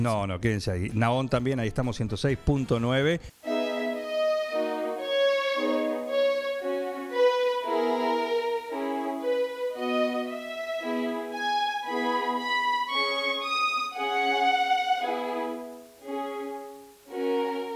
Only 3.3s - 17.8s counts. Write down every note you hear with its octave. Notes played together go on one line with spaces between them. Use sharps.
B3 D#4 G#4 E5
D#5
A#3 D#4 F#4
C#5
B3 D#4 G#4
C#5
C#4 F#4
B4
B3 E4 G#4 A#4
C#4 E4 G#4
B4
B3 F#4 D#5
E5
B3 E4 G#4
G#5
B3 E4 G#4 B5
B5
C#4 G#4 C#6
D#6
C#4 G#4 F#5
B3 E4 G#4
C#4 G#4
C#4 F#4 A#4